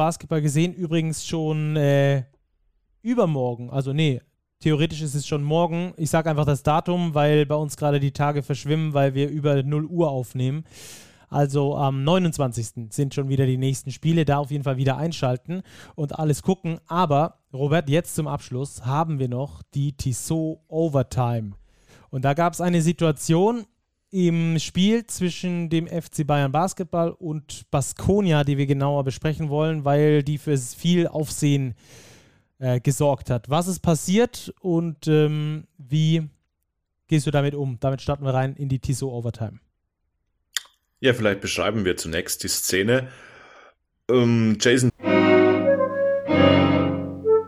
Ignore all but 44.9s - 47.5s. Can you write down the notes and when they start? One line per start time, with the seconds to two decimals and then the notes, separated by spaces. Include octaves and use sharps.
45.02 G#2 F#3 C4 D#4 E4
45.12 E4
45.17 F#4
45.65 C#5
45.77 C5
45.88 C#5
46.28 F#2 C#3 E3 C4 D#4 C#5
47.24 A4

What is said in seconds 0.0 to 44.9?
Basketball gesehen. Übrigens schon äh, übermorgen, also nee, Theoretisch ist es schon morgen. Ich sage einfach das Datum, weil bei uns gerade die Tage verschwimmen, weil wir über 0 Uhr aufnehmen. Also am 29. sind schon wieder die nächsten Spiele. Da auf jeden Fall wieder einschalten und alles gucken. Aber, Robert, jetzt zum Abschluss haben wir noch die Tissot Overtime. Und da gab es eine Situation im Spiel zwischen dem FC Bayern Basketball und Baskonia, die wir genauer besprechen wollen, weil die für viel Aufsehen äh, äh, gesorgt hat. Was ist passiert und ähm, wie gehst du damit um? Damit starten wir rein in die Tissot Overtime. Ja, vielleicht beschreiben wir zunächst die Szene. Ähm, Jason